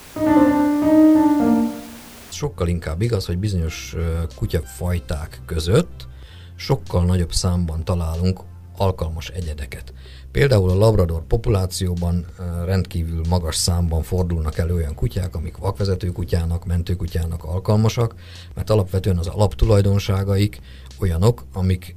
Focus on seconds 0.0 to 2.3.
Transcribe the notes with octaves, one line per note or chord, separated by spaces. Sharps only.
D#4
D4
C4
D4
D#4
D4
A#3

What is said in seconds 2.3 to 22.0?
sokkal inkább igaz, hogy bizonyos kutyafajták között sokkal nagyobb számban találunk alkalmas egyedeket. Például a Labrador populációban rendkívül magas számban fordulnak elő olyan kutyák, amik vakvezető kutyának, mentőkutyának alkalmasak, mert alapvetően az alaptulajdonságaik olyanok, amik